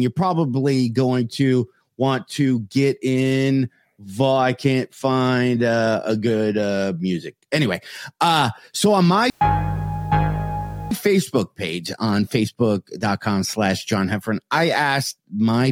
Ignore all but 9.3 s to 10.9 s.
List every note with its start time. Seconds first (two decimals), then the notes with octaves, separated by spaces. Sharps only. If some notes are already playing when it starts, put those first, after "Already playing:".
9.41 G#1 G2 D#3 G#5
10.12 G#1 G2 D#3 G#5